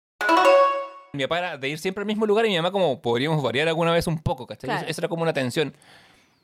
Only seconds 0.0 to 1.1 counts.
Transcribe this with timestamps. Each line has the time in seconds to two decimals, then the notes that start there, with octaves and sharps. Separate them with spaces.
0.21 G#3
0.29 E4
0.37 F#4
0.45 C#5